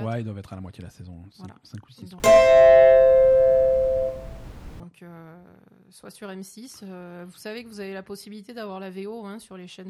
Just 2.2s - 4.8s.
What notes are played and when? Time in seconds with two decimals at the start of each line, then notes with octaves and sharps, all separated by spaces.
2.24 C5 E5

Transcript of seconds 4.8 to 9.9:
Donc, soit sur M6. euh, vous savez que vous avez la possibilité d'avoir la VO hein, sur les chaînes